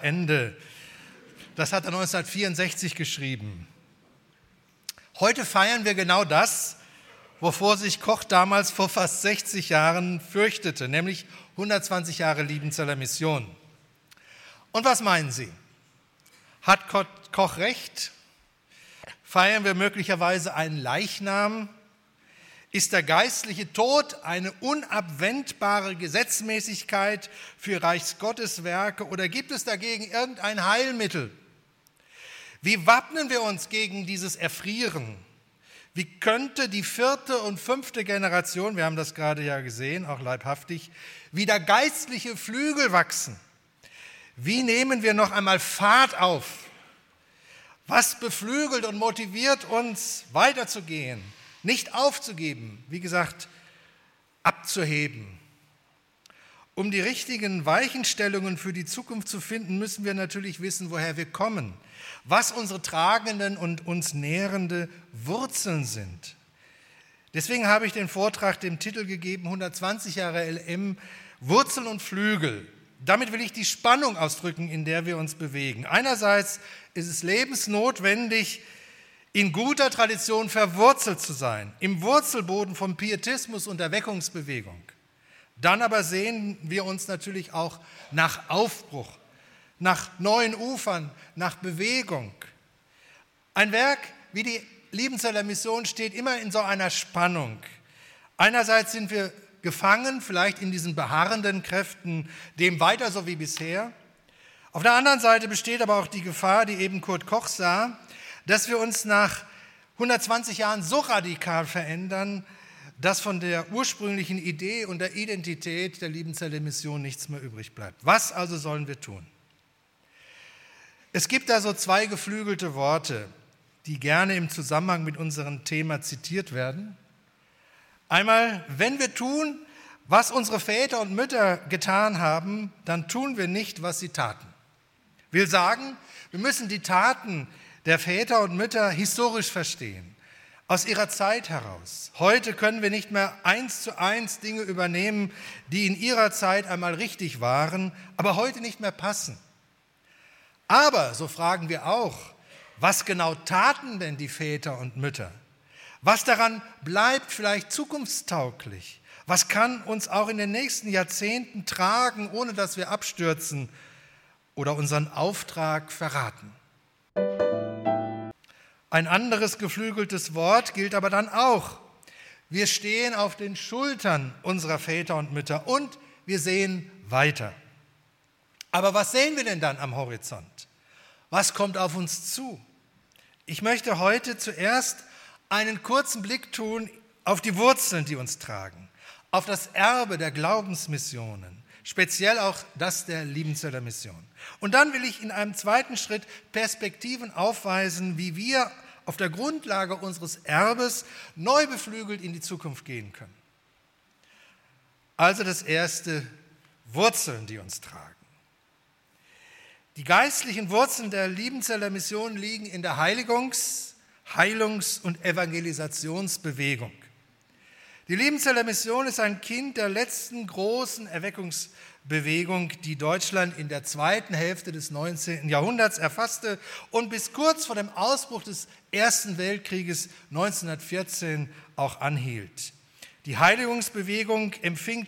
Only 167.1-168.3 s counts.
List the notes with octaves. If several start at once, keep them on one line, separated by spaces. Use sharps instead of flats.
G3 B4 D5
B4 D5
A2
A2 E5 G5